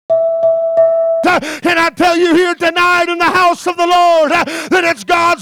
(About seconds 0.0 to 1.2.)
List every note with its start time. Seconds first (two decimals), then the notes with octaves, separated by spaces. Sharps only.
0.10 E5
0.43 E5
0.77 E5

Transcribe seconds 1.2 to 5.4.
Can I tell you here tonight in the house of the Lord that it's God's